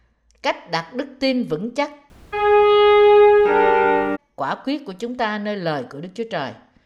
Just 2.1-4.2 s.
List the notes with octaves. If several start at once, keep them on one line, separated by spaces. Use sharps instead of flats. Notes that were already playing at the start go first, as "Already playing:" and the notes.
G#4
G3 D4 A#4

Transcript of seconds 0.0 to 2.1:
cách đặt đức tin vững chắc